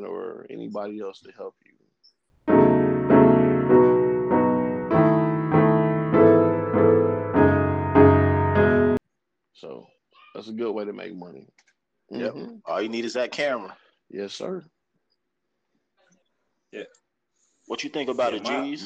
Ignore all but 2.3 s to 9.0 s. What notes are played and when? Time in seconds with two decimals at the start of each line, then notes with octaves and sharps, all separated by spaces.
2.48 E2 C#3 F#3 A3 D#4
3.09 E2 C#3 F#3 A3 D#4
3.69 B2 F#3 B3 D#4 F#4
4.30 B2 F#3 B3 D#4 F#4
4.91 D#3 A3 E4
5.51 D#3 A3 E4
6.13 G#2 E3 B3 E4 A4
6.73 G#2 E3 B3 E4 A4
7.34 F#2 C#3 G#3 D#4 G#4
7.95 F#2 C#3 G#3 D#4 G#4
8.55 E2 B2 G#3